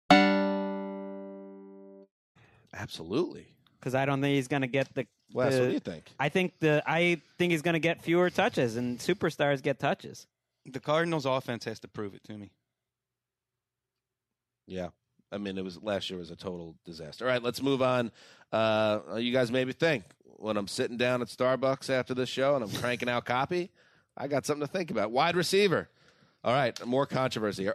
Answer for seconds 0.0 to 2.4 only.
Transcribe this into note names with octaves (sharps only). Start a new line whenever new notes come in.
G3 D4 F#5